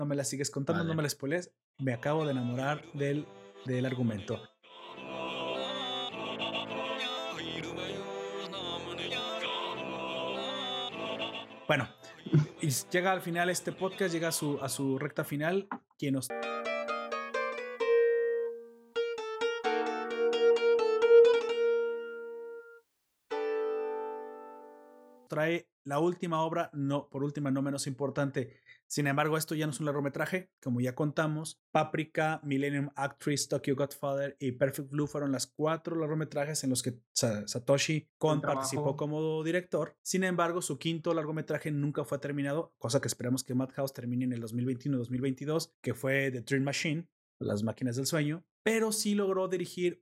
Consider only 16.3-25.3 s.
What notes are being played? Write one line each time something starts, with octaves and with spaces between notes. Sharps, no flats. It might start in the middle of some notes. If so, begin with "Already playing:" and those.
Already playing: A#3 D4 G4
D#5 F5
D5 E5
D#5 F5
C#5 D#5
C5 D5
D5
B4 C#5
A#4 C5
A#4
A4
A#4
A#3 D#4 F#4 A4 A#4
A4
A#4
A#4
A#4
A4
A#4
B4
A#4
A4
A#4
B3 D4 G4 A4